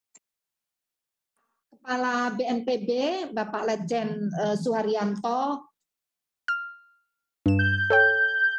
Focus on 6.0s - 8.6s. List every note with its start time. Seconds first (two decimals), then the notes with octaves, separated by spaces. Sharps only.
6.48 F6
7.46 G2 E7
7.59 G6
7.90 A4 C#5 G5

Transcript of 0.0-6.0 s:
Kepala BNPB Bapak Legend uh, Suharyanto